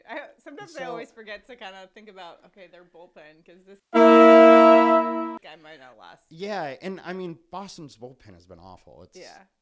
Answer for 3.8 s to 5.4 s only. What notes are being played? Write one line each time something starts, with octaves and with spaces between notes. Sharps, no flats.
A#3 E4 E5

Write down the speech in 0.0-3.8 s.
I, sometimes I always forget to kind of think about okay, their bullpen because this